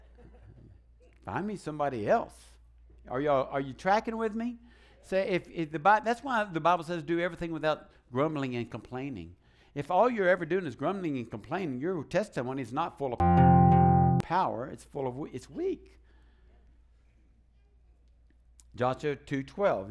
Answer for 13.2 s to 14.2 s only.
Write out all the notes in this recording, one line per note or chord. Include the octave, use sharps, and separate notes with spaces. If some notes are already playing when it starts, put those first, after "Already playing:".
Already playing: F2
C3
C3